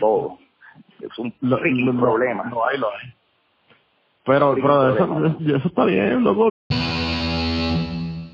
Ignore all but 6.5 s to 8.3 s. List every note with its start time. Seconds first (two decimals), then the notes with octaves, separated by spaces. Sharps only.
6.71 E2 B4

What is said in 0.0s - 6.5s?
todo. Es un Lo- lo- problema. Lo hay, lo hay. Pero, pero eso, eso está bien, loco.